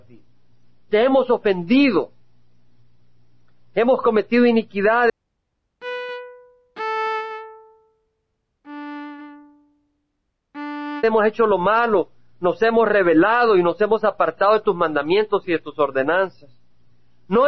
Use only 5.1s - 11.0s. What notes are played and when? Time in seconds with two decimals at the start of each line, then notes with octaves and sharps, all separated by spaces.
5.83 B4
6.77 A4
8.66 D4
10.56 D4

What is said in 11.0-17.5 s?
hemos hecho lo malo, nos hemos rebelado y nos hemos apartado de tus mandamientos y de tus ordenanzas. No